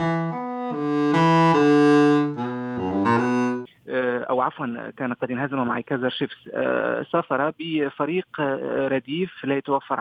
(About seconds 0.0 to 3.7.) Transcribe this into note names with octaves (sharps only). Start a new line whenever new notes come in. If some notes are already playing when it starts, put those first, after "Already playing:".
Already playing: E3
B3
D3
E3
D3
B2
F#2
G2
A#2
B2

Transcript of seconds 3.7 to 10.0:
أو عفوا كان قد انهزم مع كازر شيفس آه، سافر بفريق آه، رديف لا يتوفر